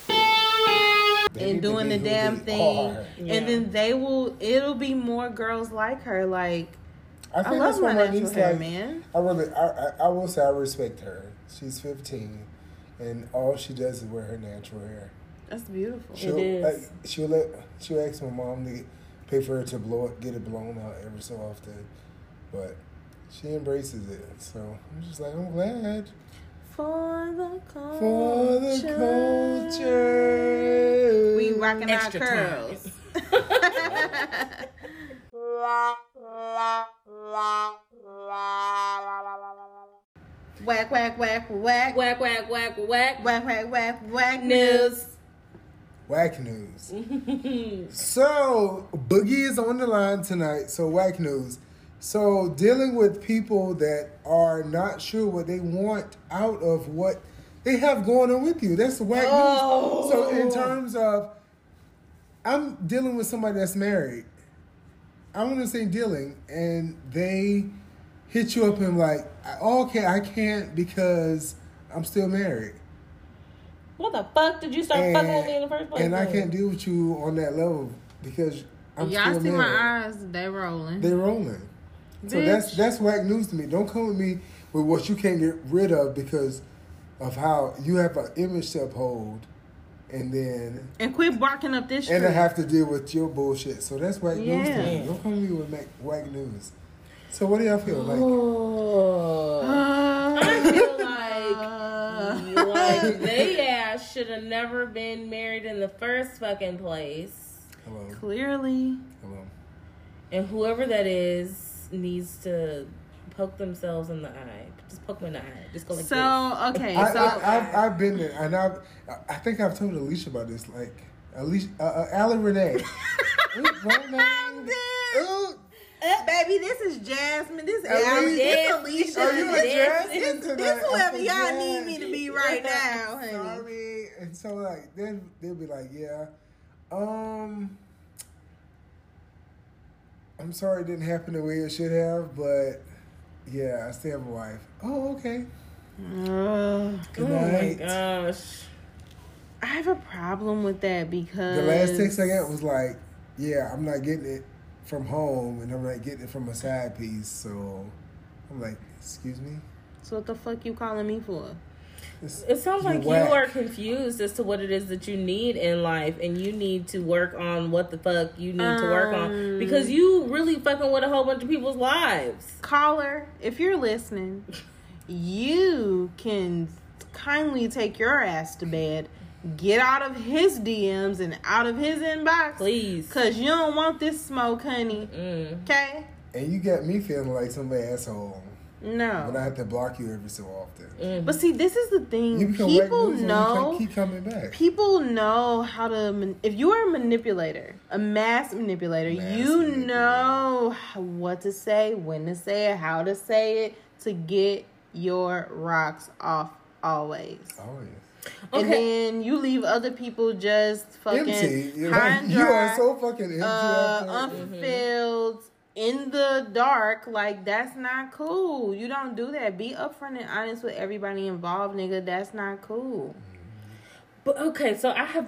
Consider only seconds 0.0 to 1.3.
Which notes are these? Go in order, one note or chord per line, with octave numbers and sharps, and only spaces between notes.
A4
G#4